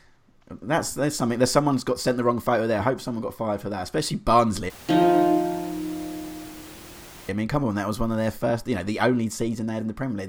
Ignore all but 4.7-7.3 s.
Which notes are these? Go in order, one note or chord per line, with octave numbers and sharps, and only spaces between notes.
F3 D#4